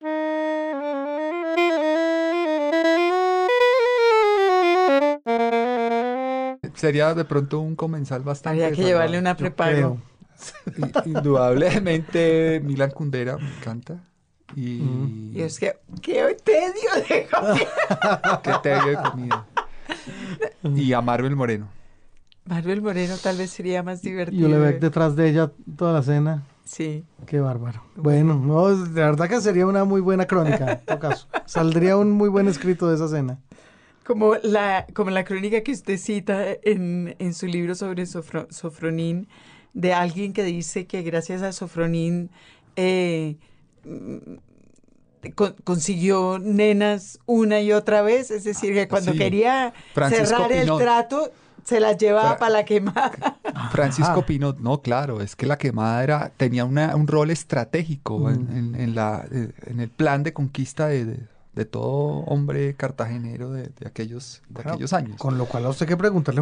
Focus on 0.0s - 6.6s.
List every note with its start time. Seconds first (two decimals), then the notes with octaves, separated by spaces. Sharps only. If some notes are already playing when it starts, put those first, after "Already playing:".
0.04 D#4
0.73 C#4
0.80 D4
0.93 C#4
1.05 D4
1.18 D#4
1.32 F4
1.43 E4
1.56 F4
1.70 E4
1.77 D4
1.82 D#4
1.95 E4
2.33 F4
2.45 D#4
2.59 D4
2.72 E4
2.84 E4
2.97 F4
3.10 F#4
3.48 B4
3.60 B4
3.74 C5
3.80 A#4
3.86 B4
3.98 A#4
4.11 A4
4.24 G#4
4.37 G4
4.49 F#4
4.63 F4
4.75 F#4
4.88 C#4
5.01 D4
5.27 A#3
5.39 A#3
5.51 A#3
5.65 B3
5.77 A#3
5.90 A#3
6.02 B3
6.15 C4